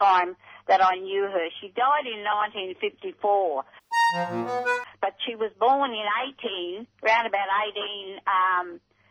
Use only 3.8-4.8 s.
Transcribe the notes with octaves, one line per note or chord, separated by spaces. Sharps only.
A#5
F3
A#2
B3
B4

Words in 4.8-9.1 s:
but she was born in 18, around about 18, um,